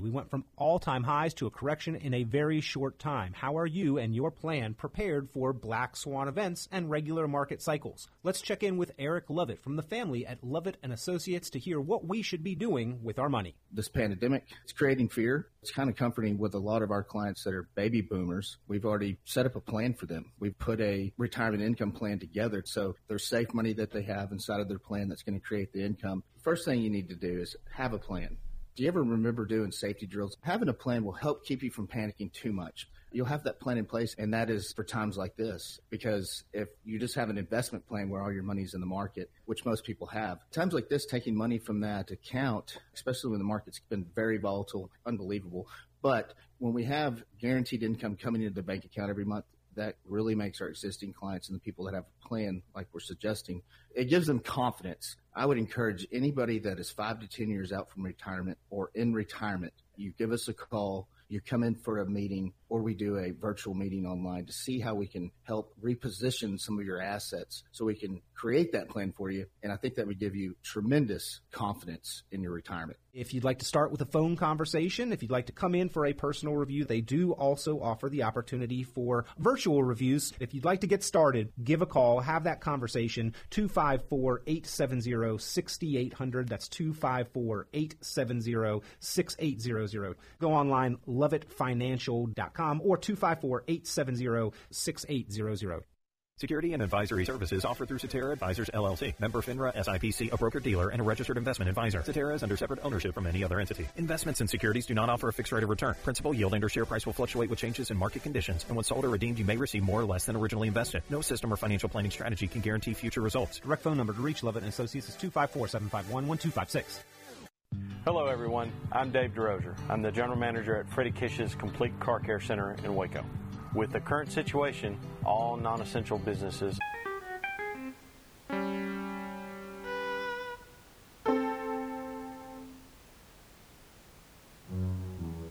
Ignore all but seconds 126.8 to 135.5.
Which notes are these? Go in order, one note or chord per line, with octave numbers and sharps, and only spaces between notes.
G#5
A#4
G4
F#4
G5
G#4
C4
G3 C#4
B4
C4 A4
F#2
E2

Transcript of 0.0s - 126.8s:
We went from all time highs to a correction in a very short time. How are you and your plan prepared for black swan events and regular market cycles? Let's check in with Eric Lovett from the family at Lovett and Associates to hear what we should be doing with our money. This pandemic, is creating fear. It's kind of comforting with a lot of our clients that are baby boomers. We've already set up a plan for them. We've put a retirement income plan together. So there's safe money that they have inside of their plan that's going to create the income. First thing you need to do is have a plan. Do you ever remember doing safety drills? Having a plan will help keep you from panicking too much. You'll have that plan in place, and that is for times like this. Because if you just have an investment plan where all your money's in the market, which most people have, times like this, taking money from that account, especially when the market's been very volatile, unbelievable. But when we have guaranteed income coming into the bank account every month, that really makes our existing clients and the people that have a plan, like we're suggesting, it gives them confidence. I would encourage anybody that is five to 10 years out from retirement or in retirement, you give us a call you come in for a meeting or we do a virtual meeting online to see how we can help reposition some of your assets so we can create that plan for you. And I think that would give you tremendous confidence in your retirement. If you'd like to start with a phone conversation, if you'd like to come in for a personal review, they do also offer the opportunity for virtual reviews. If you'd like to get started, give a call, have that conversation, 254 870 6800. That's 254 870 6800. Go online, lovettfinancial.com or 254 870 6800. Security and advisory services offered through Cetera Advisors LLC, member FINRA SIPC, a broker dealer, and a registered investment advisor. Cetera is under separate ownership from any other entity. Investments in securities do not offer a fixed rate of return. Principal yield and or share price will fluctuate with changes in market conditions, and when sold or redeemed, you may receive more or less than originally invested. No system or financial planning strategy can guarantee future results. Direct phone number to reach Lovett and Associates is 254-751-1256. Hello, everyone. I'm Dave DeRozier. I'm the general manager at Freddie Kish's Complete Car Care Center in Waco. With the current situation, all non essential businesses